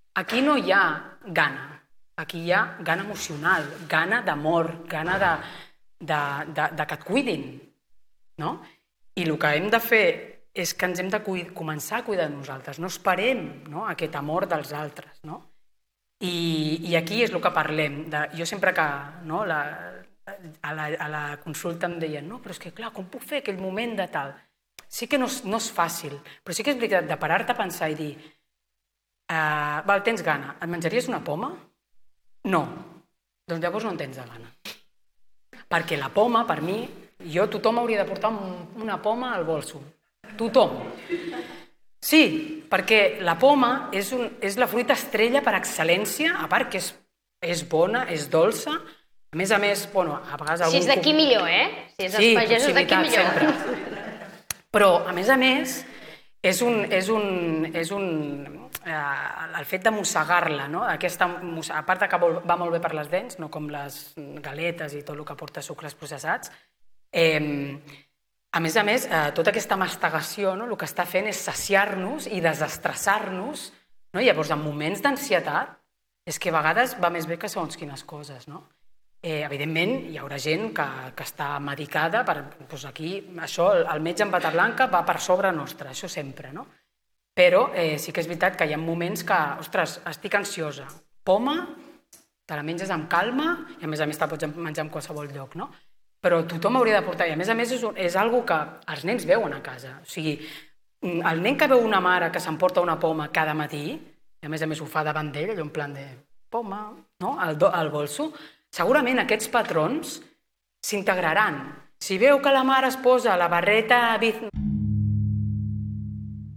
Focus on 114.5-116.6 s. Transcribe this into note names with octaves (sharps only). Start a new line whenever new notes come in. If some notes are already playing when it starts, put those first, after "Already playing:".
D2 G#2